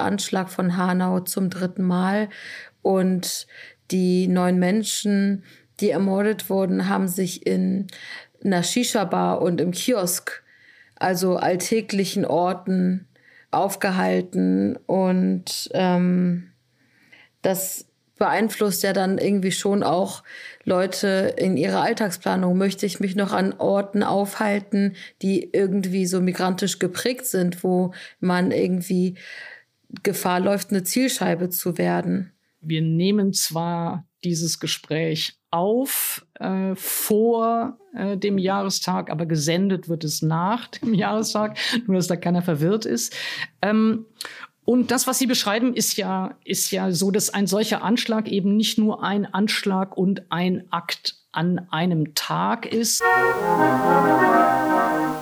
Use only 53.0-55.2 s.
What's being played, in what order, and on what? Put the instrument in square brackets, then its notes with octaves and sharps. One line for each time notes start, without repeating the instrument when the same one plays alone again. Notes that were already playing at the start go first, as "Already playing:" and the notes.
Already playing: [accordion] F#4 A#4
C3
F3 G#3
C3 C4 D#4
C4
F3 G#3
C#4
C3 C4 D#4
D#4 F#4
F#3 A#3
C4 D#4
C3
F#3 A#3
D#3